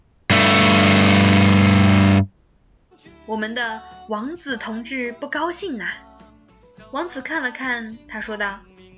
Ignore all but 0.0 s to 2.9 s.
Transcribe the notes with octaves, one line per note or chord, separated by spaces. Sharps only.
G2 A3